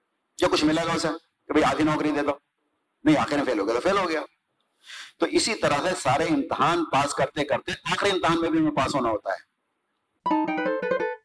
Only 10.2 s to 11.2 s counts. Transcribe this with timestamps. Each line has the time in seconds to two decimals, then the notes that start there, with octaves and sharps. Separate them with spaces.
10.26 B5
10.31 D#4 A5
10.48 D#4 G5
10.57 B4
10.65 A4 C5
10.82 A4 B4
10.91 C5
11.00 A4 B4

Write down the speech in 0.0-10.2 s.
جو کچھ ملے گا اسے کہ بھائی آدھی نوکری دے دو۔ نہیں، آخر میں فیل ہو گیا تو فیل ہو گیا۔ تو اسی طرح سے سارے امتحان پاس کرتے کرتے آخری امتحان میں بھی ہمیں پاس ہونا ہوتا ہے۔